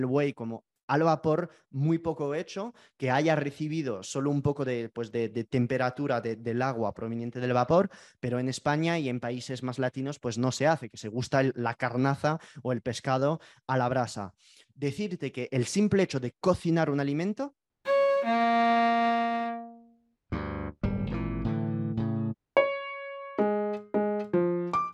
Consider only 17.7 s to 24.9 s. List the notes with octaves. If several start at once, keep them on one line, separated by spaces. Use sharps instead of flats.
C#5
A#3
D2 G2
D1 G1 G3
G#1 A#2 D#3 E3
A2 D3 E3
A2 C#3
C#5
G#3
G#3
F3
D6